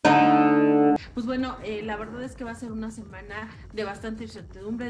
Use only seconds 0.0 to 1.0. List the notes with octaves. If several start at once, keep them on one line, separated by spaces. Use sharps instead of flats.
D2 D3 D#4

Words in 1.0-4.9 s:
pues bueno, eh, la verdad es que va a ser una semana de bastante incertidumbre,